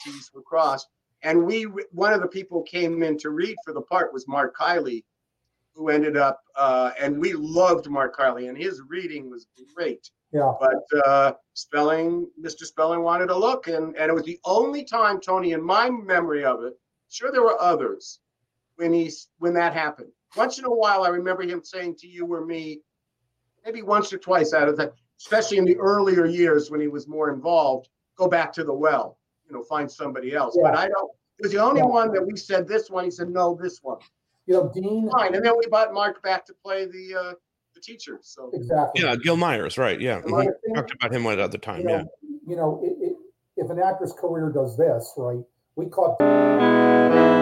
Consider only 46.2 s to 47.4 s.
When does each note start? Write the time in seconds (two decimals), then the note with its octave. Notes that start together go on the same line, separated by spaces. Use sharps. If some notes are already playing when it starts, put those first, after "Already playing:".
Already playing: C3 G#3 D4
46.57 B2 G#3 B3 E4
47.09 G#2 E3 G#3 B3 E4